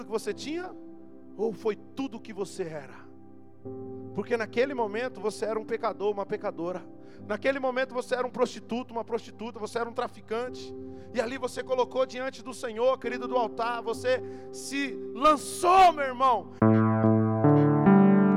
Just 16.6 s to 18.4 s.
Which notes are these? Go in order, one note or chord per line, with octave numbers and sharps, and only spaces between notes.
A2
A2
D3
G3